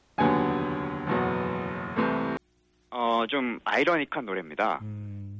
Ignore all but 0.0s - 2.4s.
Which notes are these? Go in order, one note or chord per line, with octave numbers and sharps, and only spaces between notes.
F1 D#2 D3 F#3 B3 G#5
F#1 E2 B2 F#3 B3
C2 C3 E3 A3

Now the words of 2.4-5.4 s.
어, 좀 아이러니한 노래입니다. 음.